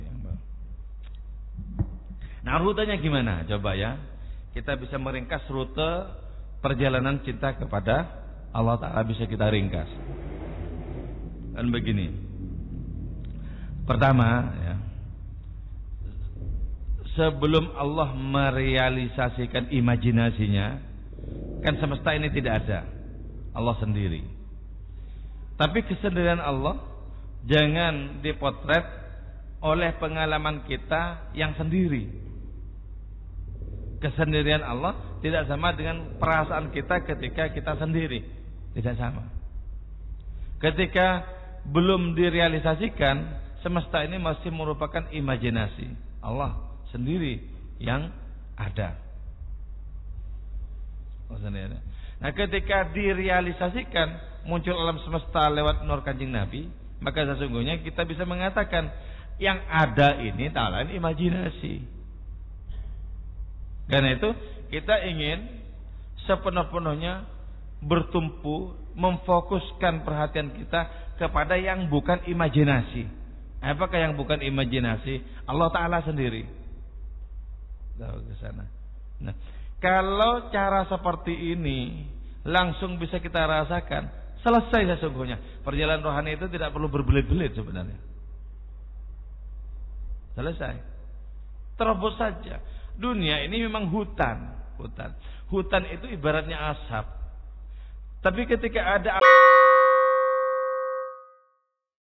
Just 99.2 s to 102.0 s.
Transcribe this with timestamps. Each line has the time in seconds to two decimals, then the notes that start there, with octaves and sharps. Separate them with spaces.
99.21 C5 C#6 D#6 F#6 A#6 B6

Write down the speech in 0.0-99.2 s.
yang baru. Nah rutenya gimana? Coba ya. kita bisa meringkas rute perjalanan cinta kepada Allah Ta'ala bisa kita ringkas. Dan begini. Pertama, ya, sebelum Allah merealisasikan imajinasinya, kan semesta ini tidak ada. Allah sendiri. Tapi kesendirian Allah jangan dipotret oleh pengalaman kita yang sendiri. Kesendirian Allah tidak sama dengan perasaan kita ketika kita sendiri. Tidak sama. Ketika belum direalisasikan, semesta ini masih merupakan imajinasi. Allah sendiri yang ada. Nah ketika direalisasikan muncul alam semesta lewat nur kanjeng Nabi, maka sesungguhnya kita bisa mengatakan yang ada ini tak lain imajinasi. Karena itu kita ingin sepenuh-penuhnya bertumpu memfokuskan perhatian kita kepada yang bukan imajinasi. Apakah yang bukan imajinasi? Allah Taala sendiri. ke sana. Nah, kalau cara seperti ini langsung bisa kita rasakan, selesai sesungguhnya. Perjalanan rohani itu tidak perlu berbelit-belit sebenarnya. Selesai. Terobos saja. Dunia ini memang hutan, hutan. Hutan itu ibaratnya asap. Tapi ketika ada